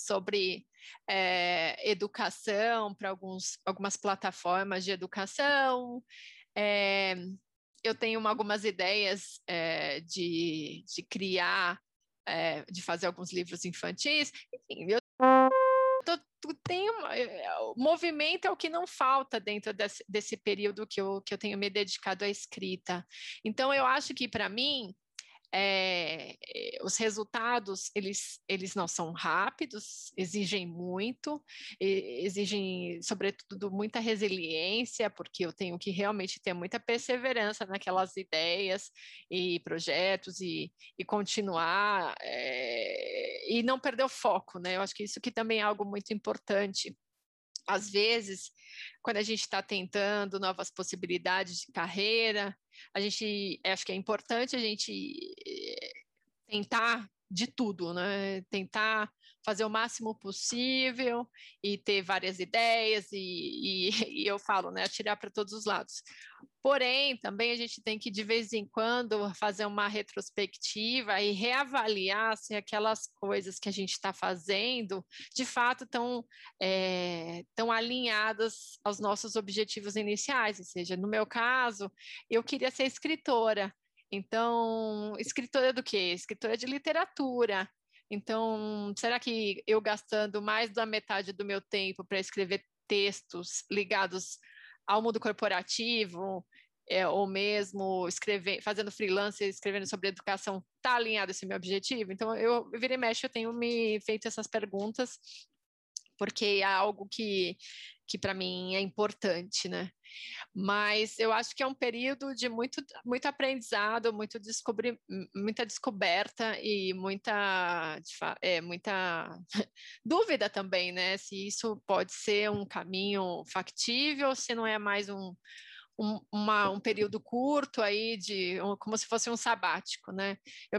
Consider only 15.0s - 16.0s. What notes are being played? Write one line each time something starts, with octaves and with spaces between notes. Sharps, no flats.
C4
C5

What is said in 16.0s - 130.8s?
tô, tenho, é, movimento é o que não falta dentro desse, desse período que eu, que eu tenho me dedicado à escrita. Então, eu acho que, para mim, é, os resultados eles, eles não são rápidos, exigem muito, exigem, sobretudo, muita resiliência, porque eu tenho que realmente ter muita perseverança naquelas ideias e projetos e, e continuar é, e não perder o foco, né? Eu acho que isso que também é algo muito importante às vezes, quando a gente está tentando novas possibilidades de carreira, a gente acho que é importante a gente eh, tentar de tudo, né? Tentar fazer o máximo possível e ter várias ideias e, e, e eu falo, né? Atirar para todos os lados. Porém, também a gente tem que de vez em quando fazer uma retrospectiva e reavaliar se aquelas coisas que a gente está fazendo de fato estão é, tão alinhadas aos nossos objetivos iniciais. Ou seja, no meu caso, eu queria ser escritora. Então, escritora do quê? Escritora de literatura. Então, será que eu gastando mais da metade do meu tempo para escrever textos ligados ao mundo corporativo, é, ou mesmo escrever, fazendo freelance, escrevendo sobre educação, está alinhado esse meu objetivo? Então, eu, eu vira e mexe, eu tenho me feito essas perguntas porque é algo que, que para mim é importante, né? Mas eu acho que é um período de muito, muito aprendizado, muito descobri, muita descoberta e muita, é, muita dúvida também, né? Se isso pode ser um caminho factível, se não é mais um, um, uma, um período curto aí de um, como se fosse um sabático, né? Eu